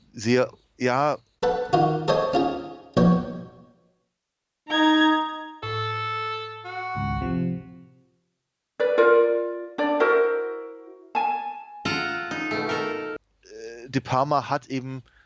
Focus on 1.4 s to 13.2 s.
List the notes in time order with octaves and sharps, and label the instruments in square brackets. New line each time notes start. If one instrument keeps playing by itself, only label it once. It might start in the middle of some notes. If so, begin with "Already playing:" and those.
[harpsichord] A4 B4 F#5
D#3 F4 F#4
G#4 A4 C5 C#5 D#5 G#5
C#4 F4 G#4
A#1 B2 C#5 G5
[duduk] D#4 [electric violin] A#5 G#6
[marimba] A2 [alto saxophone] A4
[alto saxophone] F#4
[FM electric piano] G#1 C#2
C3 F3
[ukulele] B4 D5
F4 A#4 D5
D4 D5
E4 F#4 A#4 C5
G#5 A5
[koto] F4 A4 F#5 A#5
D#4
B2 A3
A4 A#4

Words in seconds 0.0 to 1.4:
sehr ja,